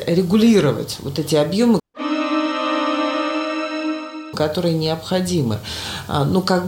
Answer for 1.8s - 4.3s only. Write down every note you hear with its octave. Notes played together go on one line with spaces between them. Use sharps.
C4 D4 D#4 D#5 E6